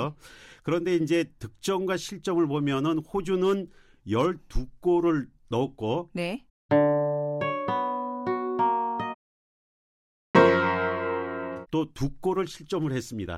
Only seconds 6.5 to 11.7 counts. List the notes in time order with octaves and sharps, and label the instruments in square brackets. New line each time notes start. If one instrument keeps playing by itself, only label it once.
[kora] D3
C#5
B3
F#4
A#3
D#5
[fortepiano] F#2 F3 A#4 C5 C#6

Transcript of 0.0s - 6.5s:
네네. 그런데 이제 득점과 실점을 보면은 호주는 12골을 넣었고 네.